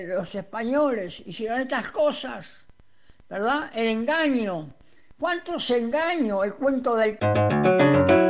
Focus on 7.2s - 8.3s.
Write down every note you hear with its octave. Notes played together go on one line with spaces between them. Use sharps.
G#2
G#2
D2
F#3
C#3 D4
F#2
F#3 E4